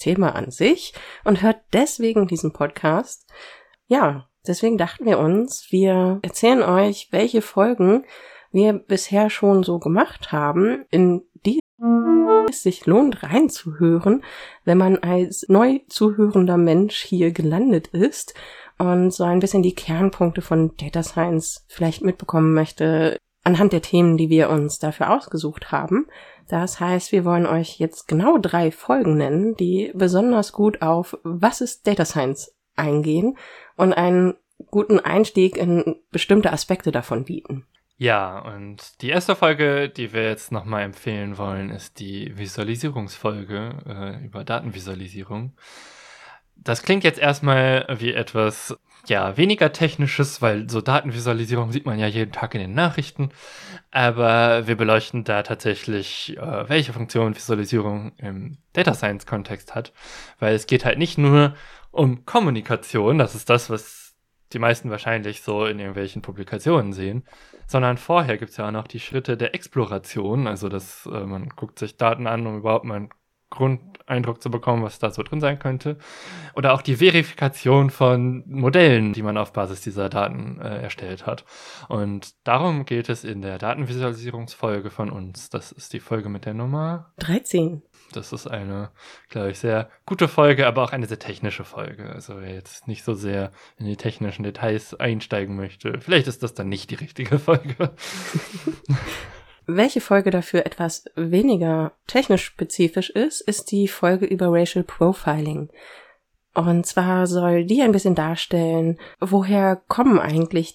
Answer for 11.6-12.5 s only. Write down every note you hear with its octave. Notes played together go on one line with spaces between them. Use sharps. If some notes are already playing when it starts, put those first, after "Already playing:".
A#3
E4
A4